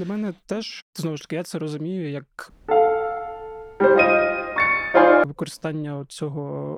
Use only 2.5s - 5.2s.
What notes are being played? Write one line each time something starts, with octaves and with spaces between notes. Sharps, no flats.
A4 F5
G3 C5
F4 D#5 D#7
C#6 A6 C#7
D#4 F4 C5 D5 G#5 C6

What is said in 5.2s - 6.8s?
використання цього